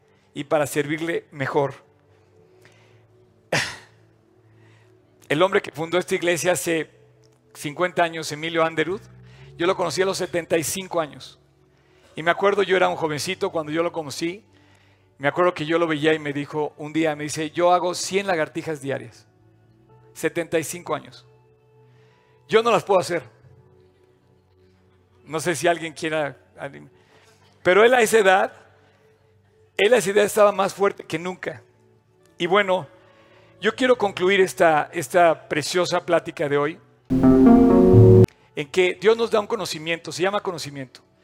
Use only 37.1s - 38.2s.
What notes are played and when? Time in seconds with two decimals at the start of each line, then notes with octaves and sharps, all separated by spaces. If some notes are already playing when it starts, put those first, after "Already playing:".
Already playing: C3 F3
37.23 C3
37.46 A#3
37.70 F#3
37.93 A2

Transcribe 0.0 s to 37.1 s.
y para servirle mejor. El hombre que fundó esta iglesia hace 50 años, Emilio Anderud, yo lo conocí a los 75 años. Y me acuerdo, yo era un jovencito cuando yo lo conocí. Me acuerdo que yo lo veía y me dijo, un día me dice, yo hago 100 lagartijas diarias. 75 años. Yo no las puedo hacer. No sé si alguien quiera... Pero él a esa edad, él a esa edad estaba más fuerte que nunca. Y bueno, yo quiero concluir esta, esta preciosa plática de hoy